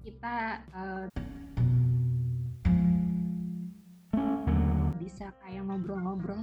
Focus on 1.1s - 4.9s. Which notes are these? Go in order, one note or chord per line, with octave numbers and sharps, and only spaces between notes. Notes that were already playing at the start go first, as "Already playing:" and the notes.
C#4
F2 B2
F3 G#3
A3 C#4
D#2 D3 F#3 A#3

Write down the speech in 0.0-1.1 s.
kita eh,